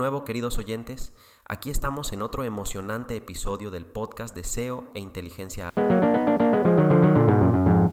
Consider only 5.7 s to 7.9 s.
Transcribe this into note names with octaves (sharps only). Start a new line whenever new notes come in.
G#3 B3
F#3 A#3
A#3 D4
B3 D#4
A#3 D4
A#3 D4
G#3 B3
F3 G#3
D#3 F#3
D3 F3
D#3 F#3
A#2 D3
G#2 B2
F#2 A#2
F#2
F2 G#2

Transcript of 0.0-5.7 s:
nuevo queridos oyentes, aquí estamos en otro emocionante episodio del podcast de SEO e Inteligencia